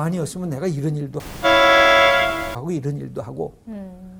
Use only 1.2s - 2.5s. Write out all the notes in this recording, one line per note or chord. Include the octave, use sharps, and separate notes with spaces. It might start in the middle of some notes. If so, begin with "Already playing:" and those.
E4 C#5 F5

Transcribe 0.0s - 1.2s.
아니었으면 내가 이런 일도